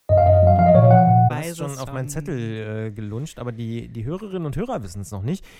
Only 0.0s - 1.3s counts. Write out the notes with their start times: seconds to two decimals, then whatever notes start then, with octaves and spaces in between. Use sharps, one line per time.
0.09 F#2 D#5
0.18 F5
0.26 F#2 D#5
0.37 D#5
0.43 F#3 F5
0.58 F3 F5
0.66 D#5
0.75 A#2 C#5
0.82 F5
0.90 F3 F#5
1.07 A#2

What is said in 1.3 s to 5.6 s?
weiß hast schon auf meinen Zettel äh, gelunscht, aber die, die Hörerinnen und Hörer wissen es noch nicht.